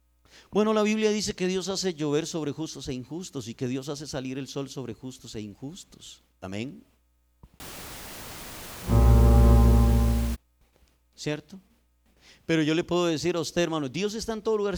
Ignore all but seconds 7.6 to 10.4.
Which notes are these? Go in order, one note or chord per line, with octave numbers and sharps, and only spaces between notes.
B1 A#2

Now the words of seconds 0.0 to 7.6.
Bueno, la Biblia dice que Dios hace llover sobre justos e injustos y que Dios hace salir el sol sobre justos e injustos. Amén.